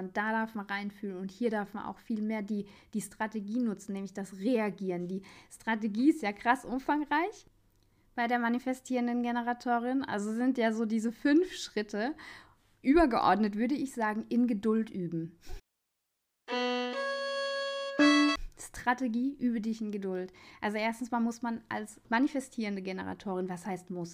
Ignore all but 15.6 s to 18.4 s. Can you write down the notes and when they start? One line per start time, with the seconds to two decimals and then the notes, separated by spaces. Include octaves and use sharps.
16.48 B3
16.95 C#5
17.99 D4 E5 C#6 G#6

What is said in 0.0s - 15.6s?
Und da darf man reinfühlen. Und hier darf man auch viel mehr die, die Strategie nutzen, nämlich das Reagieren. Die Strategie ist ja krass umfangreich bei der manifestierenden Generatorin. Also sind ja so diese fünf Schritte. Übergeordnet würde ich sagen, in Geduld üben.